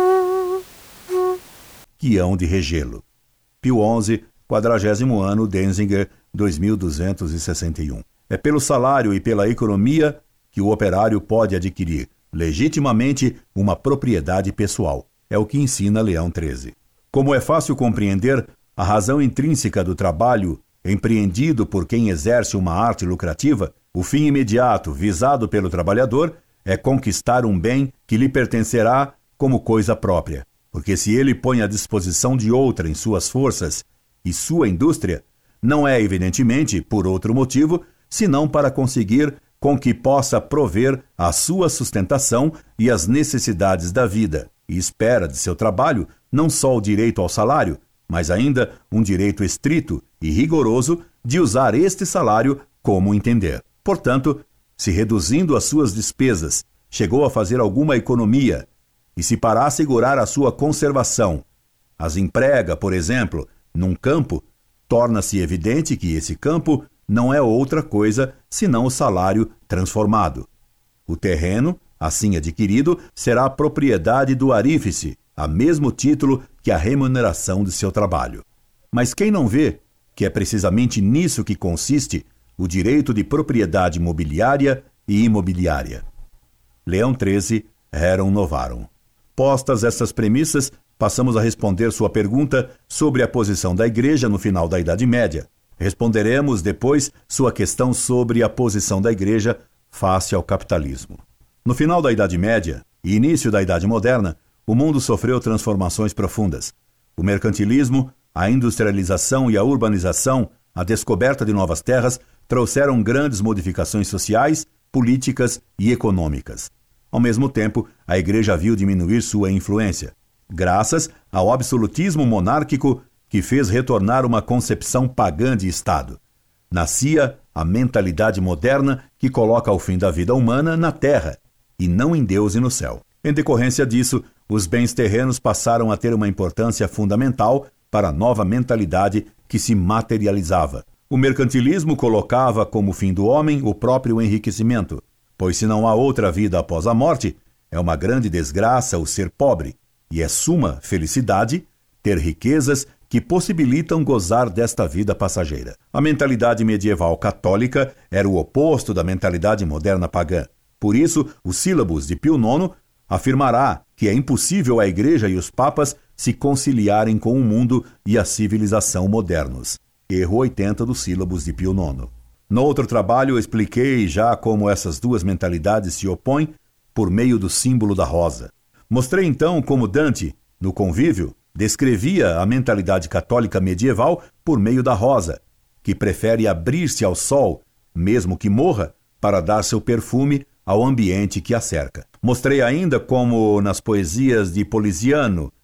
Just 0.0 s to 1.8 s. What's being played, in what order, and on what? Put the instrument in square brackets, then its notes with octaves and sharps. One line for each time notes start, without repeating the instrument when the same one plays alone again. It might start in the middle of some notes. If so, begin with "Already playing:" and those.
Already playing: [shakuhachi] F#4
F#4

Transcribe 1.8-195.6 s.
que hão de regê-lo. Pio XI, quadragésimo ano, Denzinger, 2261. É pelo salário e pela economia que o operário pode adquirir legitimamente uma propriedade pessoal. É o que ensina Leão XIII. Como é fácil compreender, a razão intrínseca do trabalho empreendido por quem exerce uma arte lucrativa, o fim imediato visado pelo trabalhador é conquistar um bem que lhe pertencerá como coisa própria. Porque se ele põe à disposição de outra em suas forças e sua indústria, não é evidentemente por outro motivo, senão para conseguir com que possa prover a sua sustentação e as necessidades da vida, e espera de seu trabalho não só o direito ao salário, mas ainda um direito estrito e rigoroso de usar este salário como entender. Portanto, se reduzindo as suas despesas, chegou a fazer alguma economia, e se para assegurar a sua conservação, as emprega, por exemplo, num campo, torna-se evidente que esse campo não é outra coisa senão o salário transformado. O terreno, assim adquirido, será propriedade do arífice, a mesmo título que a remuneração de seu trabalho. Mas quem não vê que é precisamente nisso que consiste o direito de propriedade mobiliária e imobiliária? Leão XIII, Rerum Novarum. Postas essas premissas, passamos a responder sua pergunta sobre a posição da Igreja no final da Idade Média. Responderemos depois sua questão sobre a posição da Igreja face ao capitalismo. No final da Idade Média e início da Idade Moderna, o mundo sofreu transformações profundas. O mercantilismo, a industrialização e a urbanização, a descoberta de novas terras, trouxeram grandes modificações sociais, políticas e econômicas. Ao mesmo tempo, a Igreja viu diminuir sua influência, graças ao absolutismo monárquico que fez retornar uma concepção pagã de Estado. Nascia a mentalidade moderna que coloca o fim da vida humana na terra e não em Deus e no céu. Em decorrência disso, os bens terrenos passaram a ter uma importância fundamental para a nova mentalidade que se materializava. O mercantilismo colocava como fim do homem o próprio enriquecimento, pois se não há outra vida após a morte, é uma grande desgraça o ser pobre, e é suma felicidade ter riquezas que possibilitam gozar desta vida passageira. A mentalidade medieval católica era o oposto da mentalidade moderna pagã. Por isso, os sílabos de Pio IX afirmará que é impossível a Igreja e os papas se conciliarem com o mundo e a civilização modernos. Erro 80 dos sílabos de Pio IX. No outro trabalho, expliquei já como essas duas mentalidades se opõem por meio do símbolo da rosa. Mostrei então como Dante, no convívio, descrevia a mentalidade católica medieval por meio da rosa, que prefere abrir-se ao sol, mesmo que morra, para dar seu perfume ao ambiente que a cerca. Mostrei ainda como, nas poesias de Poliziano